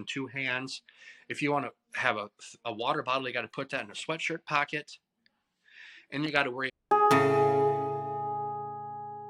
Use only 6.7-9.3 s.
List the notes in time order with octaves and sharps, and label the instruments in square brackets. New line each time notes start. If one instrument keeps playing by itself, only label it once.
[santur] G#4
[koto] A2 C#3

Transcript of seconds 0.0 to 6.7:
in two hands. If you want to have a, a water bottle, you got to put that in a sweatshirt pocket. And you got to worry